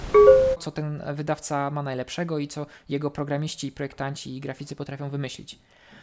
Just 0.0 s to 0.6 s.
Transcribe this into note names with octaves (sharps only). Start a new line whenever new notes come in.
G#4
C5